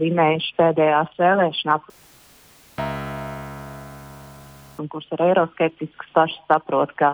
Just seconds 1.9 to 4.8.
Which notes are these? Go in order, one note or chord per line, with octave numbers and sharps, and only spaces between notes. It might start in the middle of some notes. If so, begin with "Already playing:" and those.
C#2 E5 A#5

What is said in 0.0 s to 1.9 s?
vinējuši pēdējās vēlēšanās